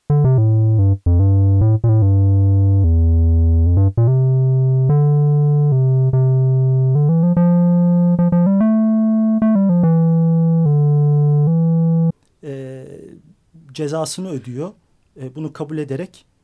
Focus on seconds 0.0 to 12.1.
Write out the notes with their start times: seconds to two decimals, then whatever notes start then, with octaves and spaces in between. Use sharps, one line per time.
0.10 D3
0.24 C3
0.38 A2
0.78 G2
1.06 F2
1.20 G2
1.61 A2
1.84 A#2
1.89 A2
2.02 G2
2.84 E2
3.66 F2
3.77 G2
3.97 A#2
4.07 C3
4.89 D3
5.72 C3
6.13 C3
6.95 D3
7.09 E3
7.23 F3
7.37 F3
8.19 F3
8.32 F3
8.46 G3
8.60 A3
9.42 A3
9.55 G3
9.69 F3
9.83 E3
10.66 D3
11.47 E3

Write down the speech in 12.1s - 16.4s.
e, cezasını ödüyor. E, bunu kabul ederek